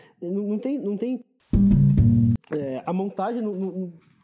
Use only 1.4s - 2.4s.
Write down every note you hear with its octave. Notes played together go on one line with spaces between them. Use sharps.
G3
C#3 G3
G2 A#2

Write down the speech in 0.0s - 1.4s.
Não, não tem. Não tem